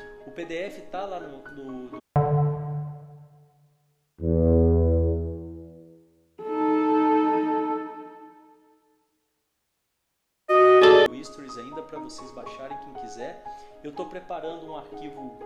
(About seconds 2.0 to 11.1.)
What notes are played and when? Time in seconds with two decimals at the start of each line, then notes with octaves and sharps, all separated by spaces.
2.16 D3
4.21 E2
6.43 D#4 A4
10.49 F#4 D#5
10.82 G#4 A4 D5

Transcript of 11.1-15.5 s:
no Stories ainda para vocês baixarem quem quiser. Eu estou preparando um arquivo